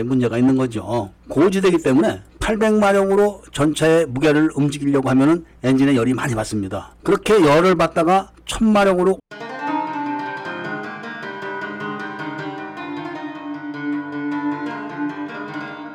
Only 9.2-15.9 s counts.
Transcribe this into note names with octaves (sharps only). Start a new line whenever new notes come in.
G#3
A#3
C4
D4
F2 D#4
C3
D4
C3
G3
C3
G3
G#2 F3
D#3 G#3
G#2 A#3
G#2 A#3
G#2 G3
G#2 G3
G#2 G#3
D#3 G#3
G#2 G3
D#3 G#3
D#3 G3
G#2
G2 F4
D#3
F4
D#3 D#4
G2
D3
D3
G2
D3
G2 D4
D3 F4
A#3
G2 G#3
D3 F3
G2 G3
G2 A#3
G#3
D#3
G#3
A#3
G2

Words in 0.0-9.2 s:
문제가 있는 거죠. 고지대기 때문에 800마력으로 전차의 무게를 움직이려고 하면은 엔진에 열이 많이 받습니다. 그렇게 열을 받다가 1000마력으로